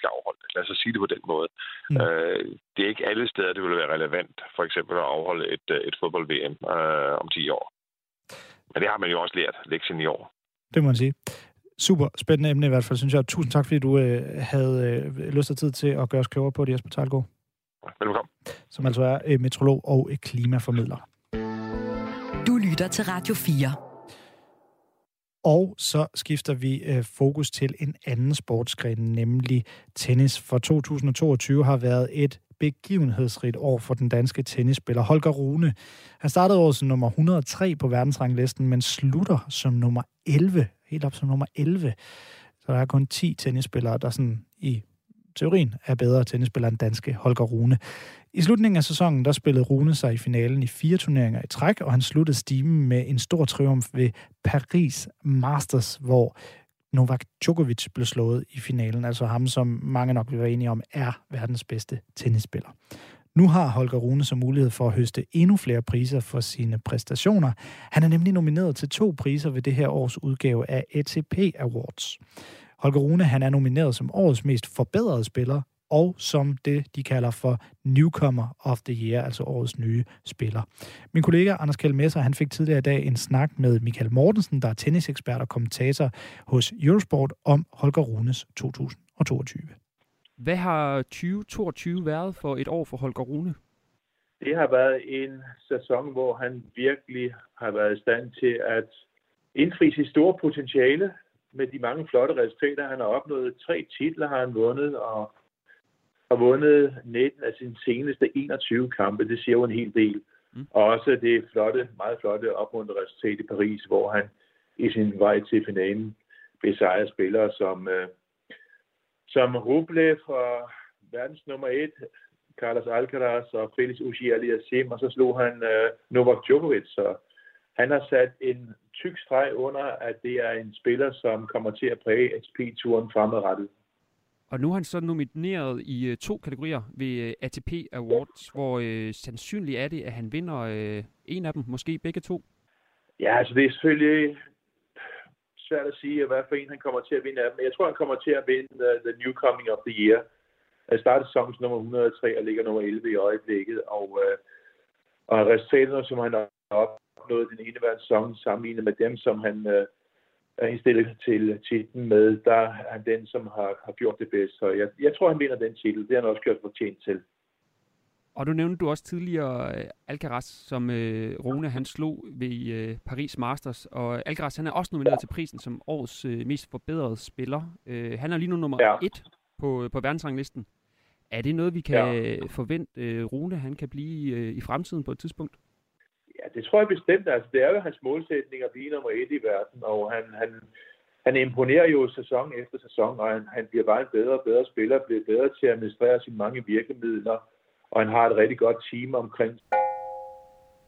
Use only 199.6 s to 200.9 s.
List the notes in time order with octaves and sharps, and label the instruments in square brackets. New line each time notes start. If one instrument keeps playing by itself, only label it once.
[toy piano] C5 E5 F#5 G#5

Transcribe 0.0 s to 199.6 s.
skal afholde det. Lad os sige det på den måde. Mm. Øh, det er ikke alle steder, det vil være relevant, for eksempel at afholde et, øh, et fodbold-VM øh, om 10 år. Men det har man jo også lært lektien i år. Det må man sige. Super spændende emne i hvert fald, synes jeg. Tusind tak, fordi du øh, havde øh, lyst og tid til at gøre os klogere på det, Jesper Tejlgaard. Velkommen. Som altså er øh, metrolog og klimaformidler. Du lytter til Radio 4. Og så skifter vi øh, fokus til en anden sportsgren, nemlig tennis. For 2022 har været et begivenhedsrigt år for den danske tennisspiller Holger Rune. Han startede året som nummer 103 på verdensranglisten, men slutter som nummer 11, helt op som nummer 11. Så der er kun 10 tennisspillere, der sådan i teorien er bedre tennisspiller end danske Holger Rune. I slutningen af sæsonen, der spillede Rune sig i finalen i fire turneringer i træk, og han sluttede stimen med en stor triumf ved Paris Masters, hvor Novak Djokovic blev slået i finalen, altså ham, som mange nok vil være enige om, er verdens bedste tennisspiller. Nu har Holger Rune så mulighed for at høste endnu flere priser for sine præstationer. Han er nemlig nomineret til to priser ved det her års udgave af ATP Awards. Holger Rune han er nomineret som årets mest forbedrede spiller, og som det, de kalder for Newcomer of the Year, altså årets nye spiller. Min kollega Anders Kjell Messer, han fik tidligere i dag en snak med Michael Mortensen, der er tennisekspert og kommentator hos Eurosport om Holger Runes 2022. Hvad har 2022 været for et år for Holger Rune? Det har været en sæson, hvor han virkelig har været i stand til at indfri sit store potentiale med de mange flotte resultater. Han har opnået tre titler, har han vundet, og har vundet 19 af sine seneste 21 kampe. Det siger jo en hel del. Mm. Og også det flotte, meget flotte opmuntrende resultat i Paris, hvor han i sin vej til finalen besejrer spillere som, øh, som Rublev og verdens nummer et, Carlos Alcaraz og Felix Auger-Aliassime, og så slog han øh, Novak Djokovic. Så han har sat en tyk streg under, at det er en spiller, som kommer til at præge ATP-turen fremadrettet. Og nu er han så nomineret i øh, to kategorier ved øh, ATP Awards, hvor øh, sandsynligt er det, at han vinder øh, en af dem, måske begge to. Ja, altså det er selvfølgelig svært at sige, hvad for en han kommer til at vinde af dem. Jeg tror, han kommer til at vinde the, the New Coming of the Year. Han startede sæsonens nummer 103 og ligger nummer 11 i øjeblikket. Og, øh, og resultaterne, som han opnået den ene hver sæson, sammenlignet med dem, som han øh, er indstillet til titlen med, der er han den, som har, har gjort det bedst. Så jeg, jeg tror, han vinder den titel. Det har han også gjort fortjent til. Og du nævnte du også tidligere øh, Alcaraz, som øh, Rune han slog ved øh, Paris Masters. Og Alcaraz han er også nomineret til prisen som årets øh, mest forbedrede spiller. Øh, han er lige nu nummer ja. et på, på verdensranglisten. Er det noget, vi kan ja. forvente, øh, Rune han kan blive øh, i fremtiden på et tidspunkt? Ja, det tror jeg bestemt. Altså, det er jo hans målsætning at blive nummer et i verden, og han, han, han imponerer jo sæson efter sæson, og han, han bliver bare en bedre og bedre spiller, bliver bedre til at administrere sine mange virkemidler, og han har et rigtig godt team omkring